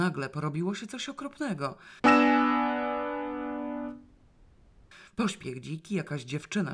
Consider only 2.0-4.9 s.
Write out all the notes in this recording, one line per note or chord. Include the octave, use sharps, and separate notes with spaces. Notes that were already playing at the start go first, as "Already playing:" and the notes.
B3 D4 G#5 E6 A#6 E7